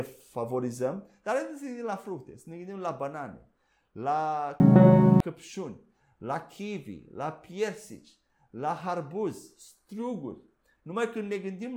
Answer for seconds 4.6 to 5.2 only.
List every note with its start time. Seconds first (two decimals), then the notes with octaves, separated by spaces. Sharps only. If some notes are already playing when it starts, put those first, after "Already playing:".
Already playing: C3 D#3 F#3 G#3 C#4 F#4
4.76 F#3 F#4